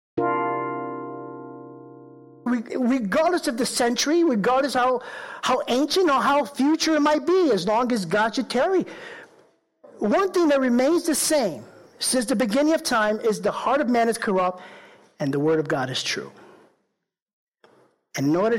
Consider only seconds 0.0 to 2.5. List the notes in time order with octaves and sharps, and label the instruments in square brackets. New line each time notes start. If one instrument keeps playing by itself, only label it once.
[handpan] C3 D4 E4 F4 A#4